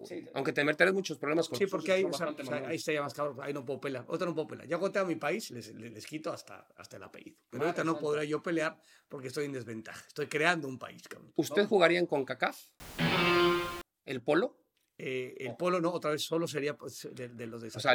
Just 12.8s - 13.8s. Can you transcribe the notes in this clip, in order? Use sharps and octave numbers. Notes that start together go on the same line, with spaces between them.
E2
A2
F#3
F3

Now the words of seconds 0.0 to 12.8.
Sí. Aunque te meterás muchos problemas con Sí, porque son o sea, o sea, mamones. ahí está ya más cabrón, ahí no puedo pelear. Ahorita no puedo pelear. Ya cuando tenga mi país, les, les, les quito hasta, hasta el apellido. Pero ahorita no podrá yo pelear porque estoy en desventaja. Estoy creando un país, cabrón. ¿Usted jugaría en CONCACAF?